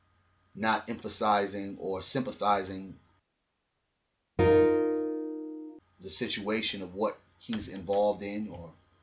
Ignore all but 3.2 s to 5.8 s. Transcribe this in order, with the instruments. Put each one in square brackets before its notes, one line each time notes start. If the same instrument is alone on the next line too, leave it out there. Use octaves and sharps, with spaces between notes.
[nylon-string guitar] D#4 F4 A#4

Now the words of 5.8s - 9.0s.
the situation of what he's involved in or